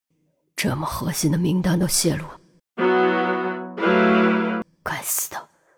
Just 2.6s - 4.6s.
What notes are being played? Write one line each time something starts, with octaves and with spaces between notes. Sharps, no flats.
F#3 B3 E4 F#4
F#3 A3 E4 G4 B4 F5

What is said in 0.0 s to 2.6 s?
这么核心的名单都泄露了，